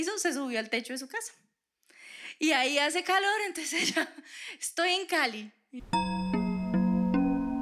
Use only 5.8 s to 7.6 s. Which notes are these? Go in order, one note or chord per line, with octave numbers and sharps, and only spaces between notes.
F#3 A#5
A#3
F#3
C#4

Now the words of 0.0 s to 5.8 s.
hizo? Se subió al techo de su casa. Y ahí hace calor, entonces ella, estoy en Cali. Y